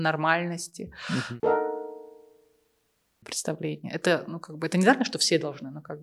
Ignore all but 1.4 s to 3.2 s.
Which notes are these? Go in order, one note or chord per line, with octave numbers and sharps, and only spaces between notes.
A4 A#4 D#5 F#5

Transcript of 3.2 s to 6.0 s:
представление. Это, ну, как бы, это не знаю, что все должны, но как